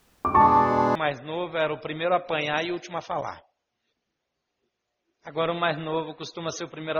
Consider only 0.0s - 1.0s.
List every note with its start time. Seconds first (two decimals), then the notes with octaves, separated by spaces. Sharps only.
0.25 D6
0.34 B2 G#3 D4 G#4 A5 C#6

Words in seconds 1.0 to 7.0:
mais novo era o primeiro a apanhar e o último a falar. Agora, o mais novo costuma ser o primeiro